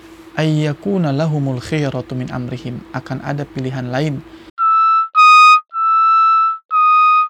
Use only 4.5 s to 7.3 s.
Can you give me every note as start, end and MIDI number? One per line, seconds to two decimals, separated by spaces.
4.60 5.04 88
5.17 5.55 87
5.74 6.55 88
6.73 7.25 87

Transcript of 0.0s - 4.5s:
ayyakuna lahumul khiyaratu min amrihim akan ada pilihan lain